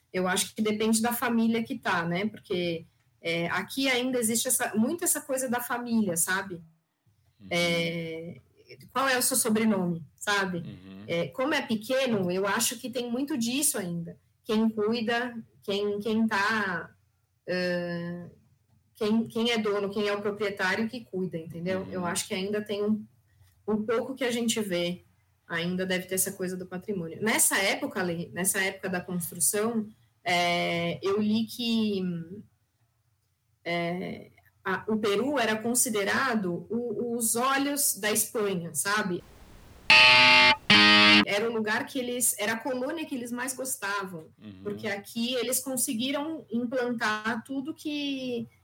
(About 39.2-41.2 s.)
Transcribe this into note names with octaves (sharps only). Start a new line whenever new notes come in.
D#5 A5
G#3 D#4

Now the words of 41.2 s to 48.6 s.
Era o lugar que eles, era a colônia que eles mais gostavam, uhum. porque aqui eles conseguiram implantar tudo que,